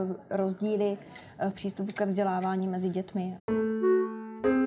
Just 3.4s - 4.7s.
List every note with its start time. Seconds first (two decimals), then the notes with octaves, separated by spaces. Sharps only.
3.48 A3
3.82 F#4
4.44 C4 G#4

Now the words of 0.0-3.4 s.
rozdíly v přístupu ke vzdělávání mezi dětmi.